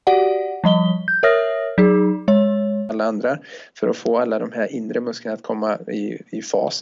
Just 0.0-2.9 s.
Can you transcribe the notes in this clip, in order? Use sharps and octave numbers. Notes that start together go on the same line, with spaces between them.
F#4 G4 D5 F#5
F3 G3 D#5 G7
G6
A#4 C#5 E5 D#6 F6 A#6
F#3 D#4 G#4
G#3 C#5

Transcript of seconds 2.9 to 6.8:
alla andra för att få alla de här inre musklerna att komma i, i fas